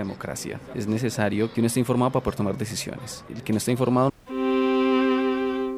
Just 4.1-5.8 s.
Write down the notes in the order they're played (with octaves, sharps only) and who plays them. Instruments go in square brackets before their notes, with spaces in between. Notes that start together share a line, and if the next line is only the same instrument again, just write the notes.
[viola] C4 G4